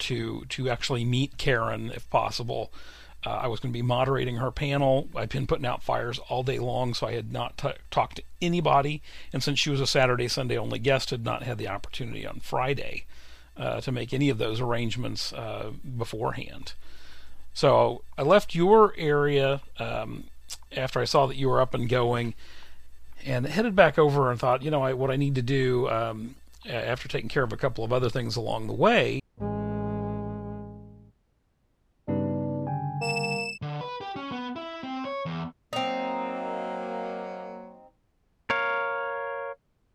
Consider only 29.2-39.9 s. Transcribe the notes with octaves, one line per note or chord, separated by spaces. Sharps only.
A1 G#3
G2 C#3 G3 B3 D4 D#4 B4
D3 G5 G#5
A#3 E7
D3
B4
G4
C#4
B3
E4
C4
C#5
E2
F#3 A#3 C4 D#4
A#4 C#5 F5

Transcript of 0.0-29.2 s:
to to actually meet Karen if possible. Uh, I was going to be moderating her panel. I'd been putting out fires all day long, so I had not t- talked to anybody. And since she was a Saturday, Sunday only guest, had not had the opportunity on Friday uh, to make any of those arrangements uh, beforehand. So I left your area um, after I saw that you were up and going, and headed back over and thought, you know, I, what I need to do um, after taking care of a couple of other things along the way